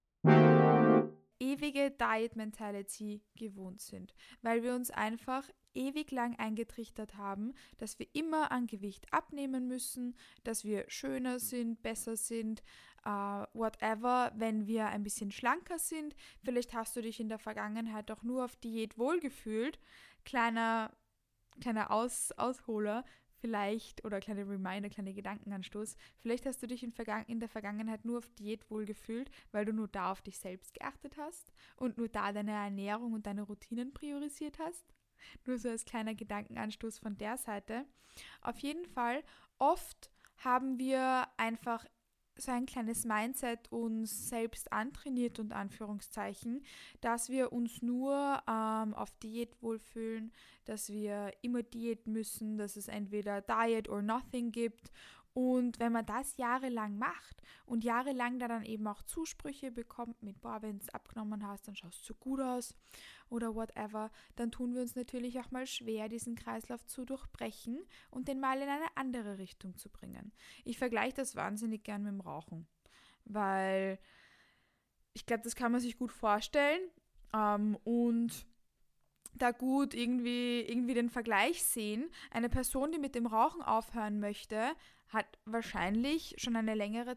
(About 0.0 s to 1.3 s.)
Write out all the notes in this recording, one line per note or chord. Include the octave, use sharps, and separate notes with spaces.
D#3 A3 A#3 C4 F#4 G4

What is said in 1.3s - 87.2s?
ewige Diet Mentality gewohnt sind, weil wir uns einfach ewig lang eingetrichtert haben, dass wir immer an Gewicht abnehmen müssen, dass wir schöner sind, besser sind, uh, whatever, wenn wir ein bisschen schlanker sind. Vielleicht hast du dich in der Vergangenheit auch nur auf Diät wohlgefühlt. Kleiner, kleiner Aus, Ausholer vielleicht, oder kleine Reminder, kleine Gedankenanstoß, vielleicht hast du dich in, in, der Vergangenheit nur auf Diät wohlgefühlt, weil du nur da auf dich selbst geachtet hast und nur da deine Ernährung und deine Routinen priorisiert hast. Nur so als kleiner Gedankenanstoß von der Seite. Auf jeden Fall, oft haben wir einfach so ein kleines Mindset uns selbst antrainiert und Anführungszeichen, dass wir uns nur ähm, auf Diät wohlfühlen, dass wir immer Diät müssen, dass es entweder Diet or Nothing gibt und wenn man das jahrelang macht und jahrelang da dann eben auch Zusprüche bekommt mit, boah, wenn es abgenommen hast, dann schaust du gut aus oder whatever, dann tun wir uns natürlich auch mal schwer, diesen Kreislauf zu durchbrechen und den mal in eine andere Richtung zu bringen. Ich vergleiche das wahnsinnig gern mit dem Rauchen, weil ich glaube, das kann man sich gut vorstellen ähm, und da gut irgendwie, irgendwie den Vergleich sehen. Eine Person, die mit dem Rauchen aufhören möchte, hat wahrscheinlich schon eine längere